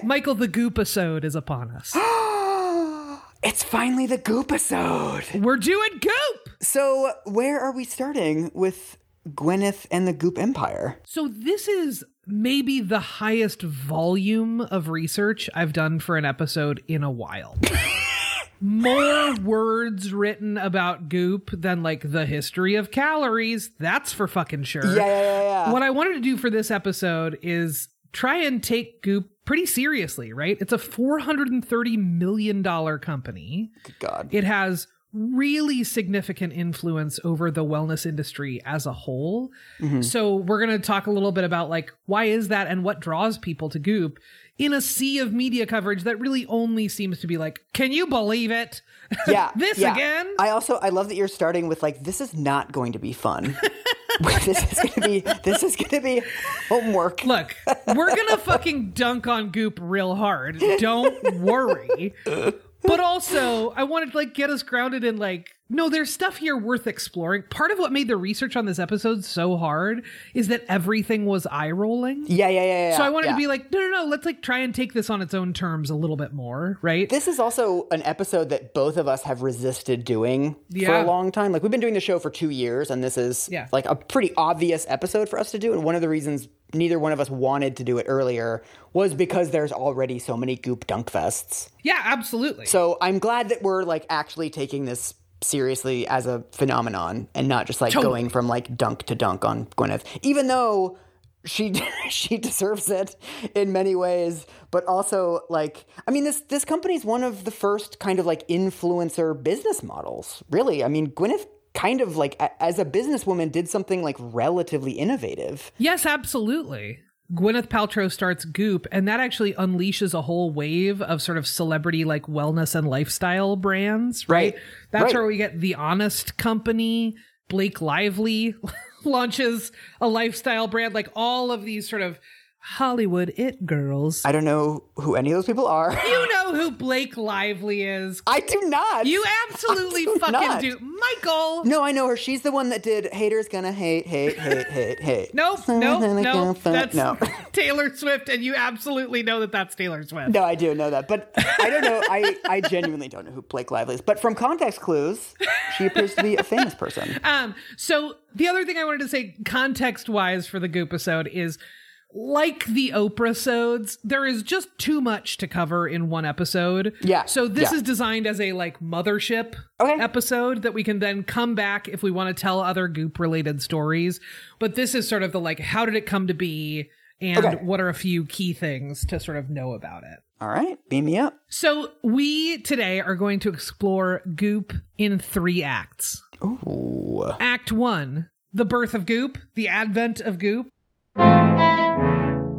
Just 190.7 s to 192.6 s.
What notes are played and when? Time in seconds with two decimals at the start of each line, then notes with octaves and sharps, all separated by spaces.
191.18 G#2 E3 A3 C4 F4
191.57 E4
191.95 E2 C#3 E3 A3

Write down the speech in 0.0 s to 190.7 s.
Michael, the goop episode is upon us. It's finally the goop episode. We're doing goop. So, where are we starting with Gwyneth and the Goop Empire? So this is maybe the highest volume of research I've done for an episode in a while. More words written about goop than like the history of calories. That's for fucking sure. Yeah, yeah, yeah. What I wanted to do for this episode is try and take goop pretty seriously, right? It's a $430 million company. Good God. It has really significant influence over the wellness industry as a whole. Mm-hmm. So we're going to talk a little bit about like why is that and what draws people to Goop in a sea of media coverage that really only seems to be like, can you believe it? Yeah. This yeah. again? I also I love that you're starting with like this is not going to be fun. this is going to be this is going to be homework. Look, we're going to fucking dunk on Goop real hard. Don't worry. But also, I wanted to like get us grounded in like, no, there's stuff here worth exploring. Part of what made the research on this episode so hard is that everything was eye rolling. Yeah, yeah, yeah, yeah. So I wanted yeah. to be like, no, no, no, let's like try and take this on its own terms a little bit more, right? This is also an episode that both of us have resisted doing for a long time. Like we've been doing the show for 2 years and this is Yeah. like a pretty obvious episode for us to do and one of the reasons neither one of us wanted to do it earlier was because there's already so many goop dunk fests. yeah, absolutely. So I'm glad that we're like actually taking this seriously as a phenomenon and not just like going from like dunk to dunk on Gwyneth, even though she she deserves it in many ways, but also like I mean this this company is one of the first kind of like influencer business models. Really, I mean Gwyneth kind of like a- as a businesswoman did something like relatively innovative. yes, absolutely. Gwyneth Paltrow starts Goop, and that actually unleashes a whole wave of sort of celebrity like wellness and lifestyle brands, right? Right. That's Right. where we get The Honest Company, Blake Lively launches a lifestyle brand, like all of these sort of Hollywood it girls. I don't know who any of those people are. you know who Blake Lively is. I do not. You absolutely do fucking not. do. Michael! No, I know her. She's the one that did haters gonna hate, hate, hate, hate, hate. Nope, nope, no. That's no. Taylor Swift, and you absolutely know that that's Taylor Swift. No, I do know that, but I don't know. I, I genuinely don't know who Blake Lively is. But from context clues, she appears to be a famous person. Um, so the other thing I wanted to say, context wise, for the Goop episode is like the Oprah sodes, there is just too much to cover in one episode. Yeah, So this yeah. is designed as a like mothership Okay. episode that we can then come back if we want to tell other Goop related stories. But this is sort of the like, how did it come to be? And Okay. what are a few key things to sort of know about it? All right, beam me up. So we today are going to explore Goop in three acts. Ooh. Act one, the birth of Goop, the advent of Goop.